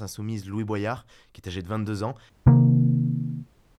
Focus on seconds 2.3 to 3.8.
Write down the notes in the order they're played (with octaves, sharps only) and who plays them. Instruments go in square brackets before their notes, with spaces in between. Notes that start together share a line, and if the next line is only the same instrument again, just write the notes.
[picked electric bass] C3 D#3 A#3